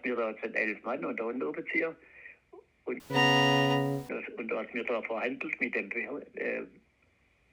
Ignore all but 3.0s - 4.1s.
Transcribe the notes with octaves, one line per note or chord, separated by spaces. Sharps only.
C#3 B3 A#5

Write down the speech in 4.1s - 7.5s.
das, und dass wir da verhandelt mit dem äh,